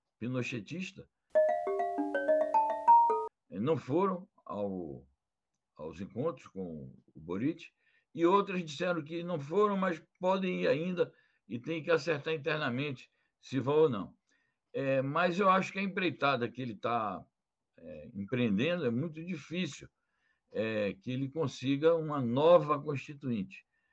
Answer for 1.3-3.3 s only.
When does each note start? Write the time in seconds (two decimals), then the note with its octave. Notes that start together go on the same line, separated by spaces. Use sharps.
1.35 D#5
1.49 F5
1.67 G4
1.79 F5
1.98 D4
2.15 C#5
2.28 D#5
2.41 E5
2.54 A5
2.70 E5
2.88 A#5
3.10 A4